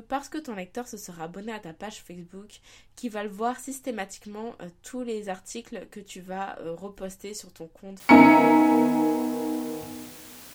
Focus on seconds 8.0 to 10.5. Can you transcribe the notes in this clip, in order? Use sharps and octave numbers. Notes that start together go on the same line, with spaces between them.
D#3 B3 E5 G#5 A#5 C#7